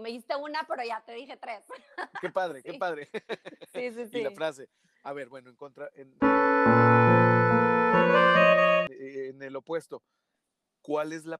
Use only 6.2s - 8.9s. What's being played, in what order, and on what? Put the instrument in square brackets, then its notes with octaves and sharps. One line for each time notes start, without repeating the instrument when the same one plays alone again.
[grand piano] C#4 [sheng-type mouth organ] A4 B4
[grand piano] A#2
F3
A#3
[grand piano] F3 [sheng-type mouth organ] B4 C#5
[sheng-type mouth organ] C#5
C5 D5
[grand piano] F3 [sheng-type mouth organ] C#5 D#5
[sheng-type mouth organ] C#5 D#5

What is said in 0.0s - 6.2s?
me dijiste una, pero ya te dije tres. Qué padre, qué padre. Sí, sí, sí. Y la frase. A ver, bueno, en, contra, en,